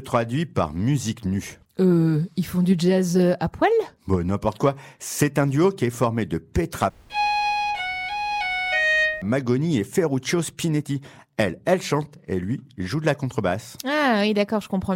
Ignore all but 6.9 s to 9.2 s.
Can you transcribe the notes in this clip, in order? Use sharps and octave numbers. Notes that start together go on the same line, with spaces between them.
G#5
F#5
G#5
F#5
D#5